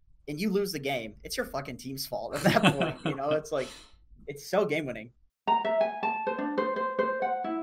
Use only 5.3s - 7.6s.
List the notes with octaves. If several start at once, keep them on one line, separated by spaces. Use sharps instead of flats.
A#5
E5
G#5
A5
C5
D4
C5
C5
C5
F#5
E4